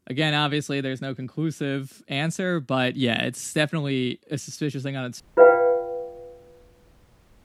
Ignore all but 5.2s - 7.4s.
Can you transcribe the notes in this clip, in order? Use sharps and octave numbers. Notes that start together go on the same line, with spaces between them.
F4 B4 D5 E5 F5 G5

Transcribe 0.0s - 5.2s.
Again, obviously, there's no conclusive answer, but yeah, it's definitely a suspicious thing on its